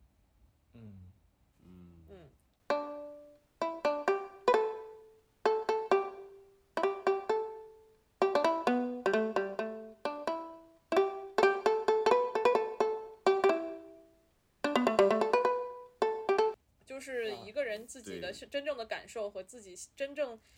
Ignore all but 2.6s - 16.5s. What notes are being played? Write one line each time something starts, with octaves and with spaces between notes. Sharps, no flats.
D4
E4
D4
G4
B4
A4
A4
A4
G4
E4
G4
G4
A4
G4
D4
E4
B3
G3
A3
G3
A3
D4
E4
E4
G4
A4
G4
A4
A4
A4
B4
A4
B4
A4
A4
G4
G4
E4
D4
B3
A3
G3
A3
A4
B4
B4
A4
G4
A4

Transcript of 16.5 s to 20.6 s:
就是一个人自己的真正的感受和自己真正